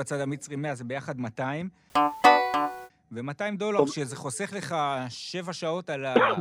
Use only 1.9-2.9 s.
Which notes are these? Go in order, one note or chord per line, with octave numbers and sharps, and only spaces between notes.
D3
B3 D4 F#4 B4
D3